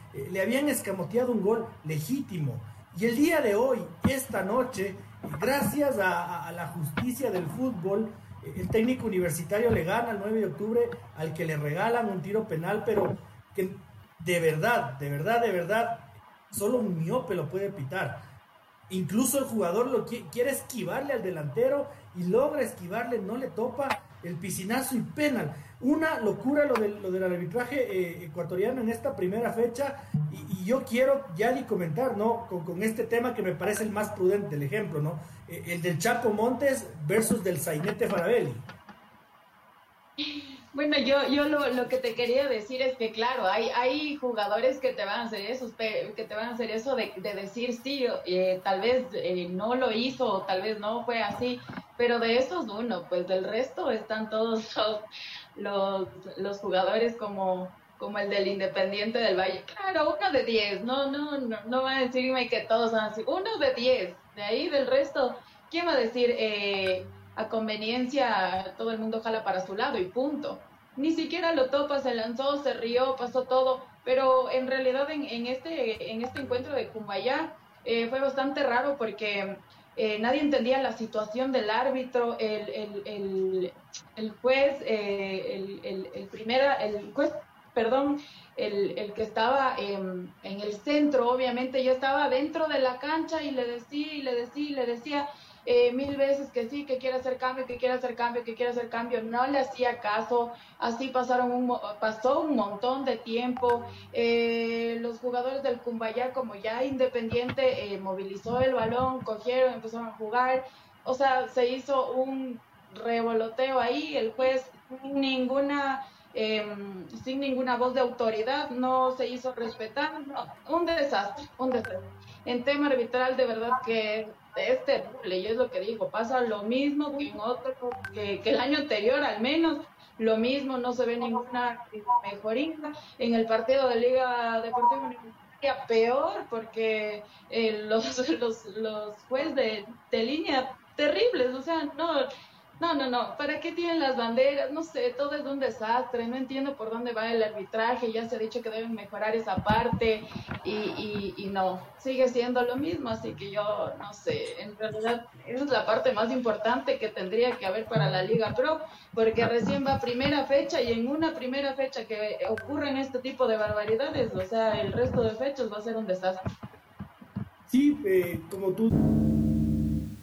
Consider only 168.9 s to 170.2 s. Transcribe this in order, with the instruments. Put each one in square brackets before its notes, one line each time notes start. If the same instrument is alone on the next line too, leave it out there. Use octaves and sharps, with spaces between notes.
[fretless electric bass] G#1 D2 G#2 A3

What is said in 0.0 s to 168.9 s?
eh, le habían escamoteado un gol legítimo. Y el día de hoy, esta noche, gracias a, a la justicia del fútbol, eh, el técnico universitario le gana el 9 de octubre al que le regalan un tiro penal, pero que de verdad, de verdad, de verdad, solo un miope lo puede pitar. Incluso el jugador lo quiere esquivarle al delantero y logra esquivarle, no le topa el piscinazo y penal. Una locura lo, de, lo del arbitraje eh, ecuatoriano en esta primera fecha y, yo quiero ya ni comentar, ¿no? Con, con, este tema que me parece el más prudente, el ejemplo, ¿no? Eh, el del Chapo Montes versus del Sainete Farabelli. Bueno, yo, yo lo, lo, que te quería decir es que, claro, hay, hay jugadores que te van a hacer eso, que te van a hacer eso de, de decir sí, eh, tal vez eh, no lo hizo, o tal vez no fue así, pero de esos uno, pues del resto están todos los, los, los jugadores como, como el del Independiente del Valle. Claro, uno de diez, no, no, no, no va a decirme que todos son así, uno de diez, de ahí del resto, ¿quién va a decir? Eh, a conveniencia todo el mundo jala para su lado y punto. Ni siquiera lo topa, se lanzó, se rió, pasó todo. pero en realidad en, en este, en este encuentro de Cumbayá eh, fue bastante raro porque eh, nadie entendía la situación del árbitro, el, el, el, juez, eh, el, primera, el juez, perdón, el, que estaba en, en el centro, obviamente, yo estaba dentro de la cancha y le decía y le decía y le decía, eh, mil veces que sí, que quiere hacer cambio, que quiere hacer cambio, que quiere hacer cambio, no le hacía caso, así pasaron un, pasó un montón de tiempo, eh, los jugadores del Cumbayá como ya independiente eh, movilizó el balón, cogieron, empezaron a jugar, o sea, se hizo un revoloteo ahí, el juez ninguna em, sin ninguna voz de autoridad, no se hizo respetar, un desastre, un desastre. En tema arbitral, de verdad que es terrible, y es lo que digo, pasa lo mismo que en otro, que, el año anterior al menos, lo mismo, no se ve ninguna mejoría. En el partido de Liga Deportiva Universitaria, peor, porque eh, los, los, los jueces de, de línea terribles, o sea, no, no, no, no. ¿Para qué tienen las banderas? No sé, todo es un desastre. No entiendo por dónde va el arbitraje. Ya se ha dicho que deben mejorar esa parte y, y, no, sigue siendo lo mismo. Así que yo no sé. En realidad, esa es la parte más importante que tendría que haber para la Liga Pro, porque recién va primera fecha y en una primera fecha que ocurren este tipo de barbaridades, o sea, el resto de fechas va a ser un desastre. Sí, eh, como tú